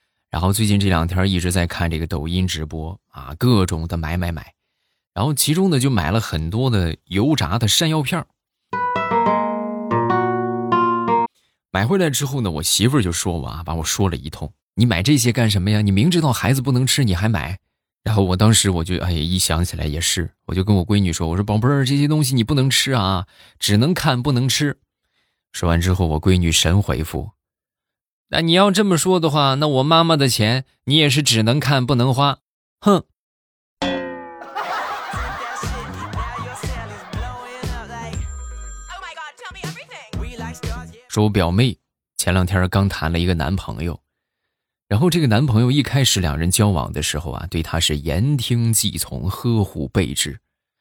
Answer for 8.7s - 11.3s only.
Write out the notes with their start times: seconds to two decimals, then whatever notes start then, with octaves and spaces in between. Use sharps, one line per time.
8.73 B4
8.96 E5
9.11 A#3
9.26 G#3
9.91 A#2
10.10 F#4
10.72 F4
11.08 A#3